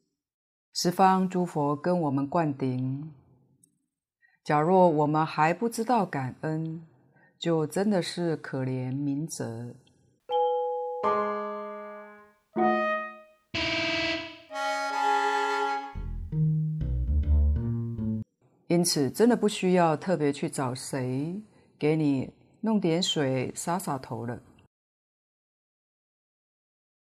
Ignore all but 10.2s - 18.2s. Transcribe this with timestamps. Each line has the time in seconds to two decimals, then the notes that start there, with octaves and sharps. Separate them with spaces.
10.29 B4 G#5 G7
11.03 G#3 D#5 A5 C6 D6
12.56 A3 F4 D#5 F#5
13.55 D#4 E4
14.52 C#4 D#5
14.92 C#4 G#4 A5 B5
15.95 E1
16.32 D#3
16.81 B1
17.07 D2
17.23 D2
17.56 A#2
17.98 A2